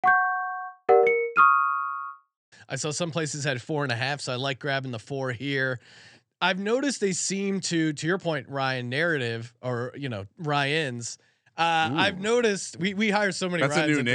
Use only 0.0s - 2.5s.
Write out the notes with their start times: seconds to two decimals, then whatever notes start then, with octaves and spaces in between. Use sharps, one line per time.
0.04 F#5 C#6 G6
0.89 G4 A#4 D5 F#5
1.03 A#4 C#7
1.36 C#6 D#6 F6 D#7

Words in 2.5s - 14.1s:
I saw some places had four and a half, so I like grabbing the four here. I've noticed they seem to, to your point, Ryan narrative or you know Ryan's. Uh, I've noticed we we hire so many That's a Ryans new at name.